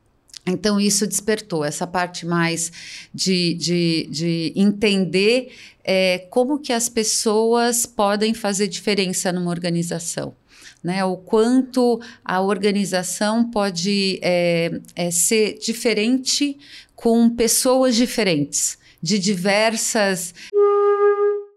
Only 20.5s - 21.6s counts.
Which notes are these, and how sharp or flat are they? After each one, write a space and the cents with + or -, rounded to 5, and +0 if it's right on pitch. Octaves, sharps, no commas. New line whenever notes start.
G#4 -35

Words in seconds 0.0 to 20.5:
então, isso despertou essa parte mais de, de, de entender é, como que as pessoas podem fazer diferença numa organização. Né, o quanto a organização pode é, é, ser diferente com pessoas diferentes de diversas